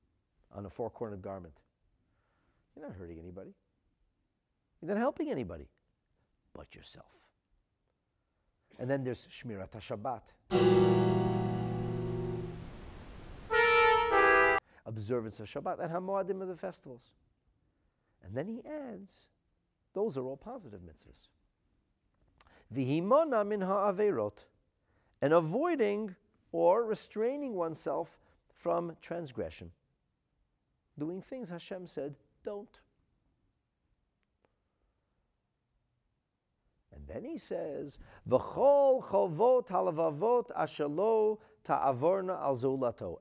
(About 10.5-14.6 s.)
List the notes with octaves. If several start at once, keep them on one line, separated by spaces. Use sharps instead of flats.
A#2 E3 F#3 G3
A4 A#4
E4 G4 G#4 B4